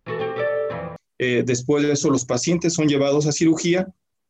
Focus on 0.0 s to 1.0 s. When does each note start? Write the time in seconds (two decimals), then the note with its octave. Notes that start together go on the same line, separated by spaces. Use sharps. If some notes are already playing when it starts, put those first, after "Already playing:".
0.06 E3 F#4 A4
0.19 C4 F#4 G4
0.36 G4 A4 D5
0.70 F2 E3 C4